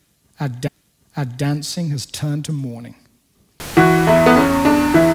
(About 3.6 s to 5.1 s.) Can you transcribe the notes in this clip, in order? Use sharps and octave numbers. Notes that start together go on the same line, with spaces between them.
E3 F#4
E2 E4
B3
E2 C#4
E2 D4
E3 E4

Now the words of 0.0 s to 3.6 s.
Our, da- our dancing has turned to mourning.